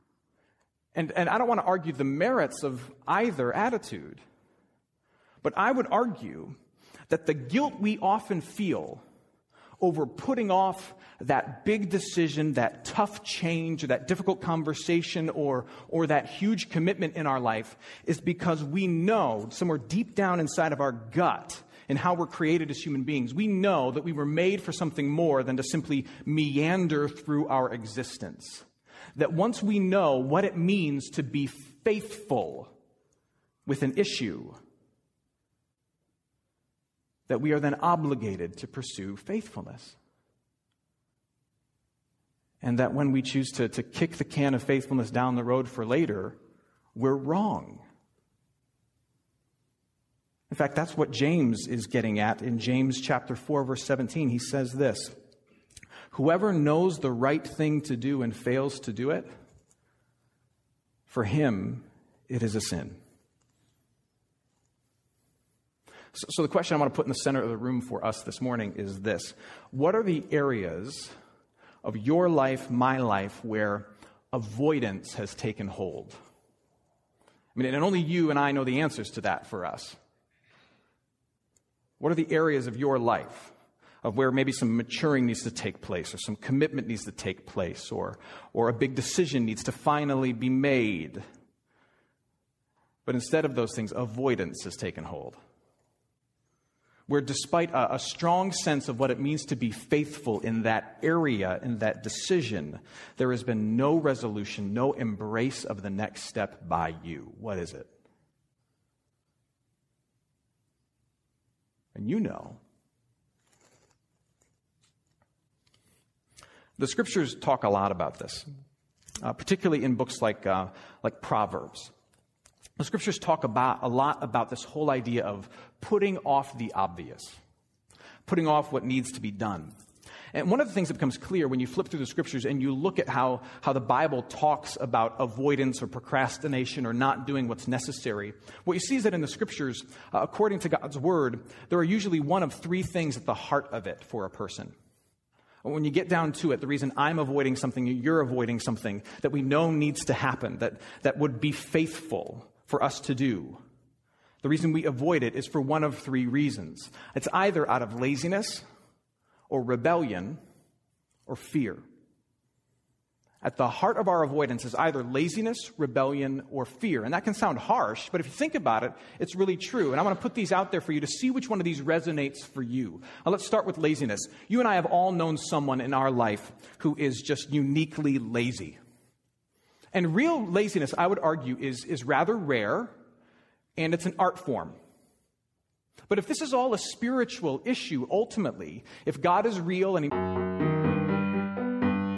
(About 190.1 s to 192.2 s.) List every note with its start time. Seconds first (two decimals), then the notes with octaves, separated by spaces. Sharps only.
190.11 F#2
190.36 F#2
190.60 D#3
190.84 G2
191.08 G3
191.33 G3
191.57 B3
191.82 G2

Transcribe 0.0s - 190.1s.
And, and I don't want to argue the merits of either attitude, but I would argue that the guilt we often feel over putting off that big decision, that tough change, or that difficult conversation, or, or that huge commitment in our life is because we know somewhere deep down inside of our gut and how we're created as human beings, we know that we were made for something more than to simply meander through our existence. That once we know what it means to be faithful with an issue, that we are then obligated to pursue faithfulness. And that when we choose to, to kick the can of faithfulness down the road for later, we're wrong. In fact, that's what James is getting at in James chapter 4 verse 17. He says this, Whoever knows the right thing to do and fails to do it, for him it is a sin. So, so, the question I want to put in the center of the room for us this morning is this What are the areas of your life, my life, where avoidance has taken hold? I mean, and only you and I know the answers to that for us. What are the areas of your life of where maybe some maturing needs to take place or some commitment needs to take place or, or a big decision needs to finally be made. But instead of those things, avoidance has taken hold. Where despite a, a, strong sense of what it means to be faithful in that area, in that decision, there has been no resolution, no embrace of the next step by you. What is it? And you know. The scriptures talk a lot about this, uh, particularly in books like, uh, like Proverbs. The scriptures talk about a lot about this whole idea of putting off the obvious, putting off what needs to be done. And one of the things that becomes clear when you flip through the scriptures and you look at how, how the Bible talks about avoidance or procrastination or not doing what's necessary, what you see is that in the scriptures, uh, according to God's word, there are usually one of three things at the heart of it for a person. When you get down to it, the reason I'm avoiding something, you're avoiding something that we know needs to happen, that, that would be faithful for us to do. The reason we avoid it is for one of three reasons. It's either out of laziness, or rebellion, or fear. At the heart of our avoidance is either laziness, rebellion, or fear. And that can sound harsh, but if you think about it, it's really true. And I want to put these out there for you to see which one of these resonates for you. Now, let's start with laziness. You and I have all known someone in our life who is just uniquely lazy. And real laziness, I would argue, is, is rather rare, and it's an art form. But if this is all a spiritual issue, ultimately, if God is real and He